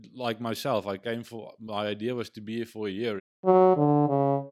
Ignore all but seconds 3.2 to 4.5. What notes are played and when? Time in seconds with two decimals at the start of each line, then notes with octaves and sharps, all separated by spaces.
3.45 F#3
3.77 D3
4.08 C#3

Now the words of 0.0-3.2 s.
like myself i came for my idea was to be here for a year.